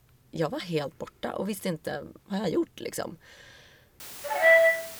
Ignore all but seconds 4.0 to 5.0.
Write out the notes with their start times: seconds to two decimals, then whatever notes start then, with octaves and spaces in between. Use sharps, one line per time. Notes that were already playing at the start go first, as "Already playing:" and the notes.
4.24 D5
4.29 A5
4.35 F#5
4.40 E5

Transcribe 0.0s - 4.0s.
jag var helt borta och visste inte vad jag gjort liksom.